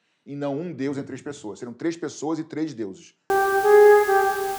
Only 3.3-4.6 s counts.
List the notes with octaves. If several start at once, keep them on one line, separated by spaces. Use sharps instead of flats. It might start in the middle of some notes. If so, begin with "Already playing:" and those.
Already playing: G4
G#4
G4